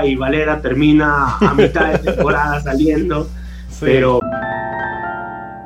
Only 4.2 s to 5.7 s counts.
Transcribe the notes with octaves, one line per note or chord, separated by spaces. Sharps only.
C2 A#2 F3 E5 E6
G5 G6
A5 A6
A#5 A#6
A#5 A#6
G6
A5 A6
G5 G6
F5 F6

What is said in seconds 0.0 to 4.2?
y Valera termina a mitad de temporada saliendo. Pero